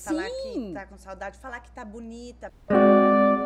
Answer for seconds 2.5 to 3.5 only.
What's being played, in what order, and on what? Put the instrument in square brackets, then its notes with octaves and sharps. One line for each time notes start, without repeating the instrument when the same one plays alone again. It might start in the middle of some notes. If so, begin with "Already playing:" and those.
[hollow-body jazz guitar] G#3 C4 F#4 [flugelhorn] D5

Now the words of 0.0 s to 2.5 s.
falar que tá com saudade, falar que tá bonita.